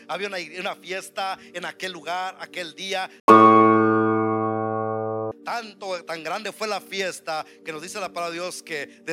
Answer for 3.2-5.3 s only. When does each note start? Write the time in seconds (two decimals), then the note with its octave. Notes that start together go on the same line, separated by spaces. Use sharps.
3.28 A2 C#6